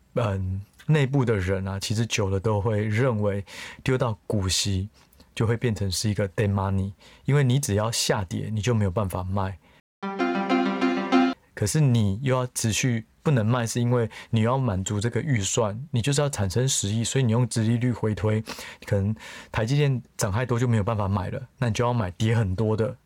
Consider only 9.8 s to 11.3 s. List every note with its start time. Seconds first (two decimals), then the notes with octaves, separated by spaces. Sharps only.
10.03 G3
10.19 C4 F4
10.35 G3
10.50 C4 F4
10.66 G3
10.81 C4 F4
10.97 G3
11.12 C4 F4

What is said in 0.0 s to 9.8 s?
嗯内部的人啊，其实久了都会认为丢到股息。就会变成是一个 dead money，因为你只要下跌，你就没有办法卖。